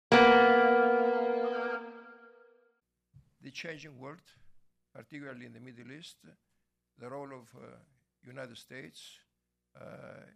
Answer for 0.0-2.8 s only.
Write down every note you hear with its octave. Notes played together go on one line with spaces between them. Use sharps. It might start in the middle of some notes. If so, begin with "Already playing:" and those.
A#3 B3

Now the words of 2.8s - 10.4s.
the changing world, particularly in the Middle East, the role of uh, United States, uh,